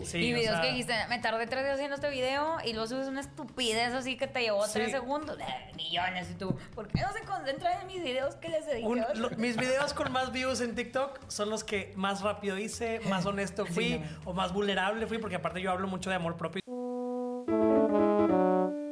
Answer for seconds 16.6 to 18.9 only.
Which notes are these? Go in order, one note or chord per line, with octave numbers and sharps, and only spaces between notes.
B3
A3 E4
E4
C#4
D4
G#3 D4
E4
E4
F#3 D4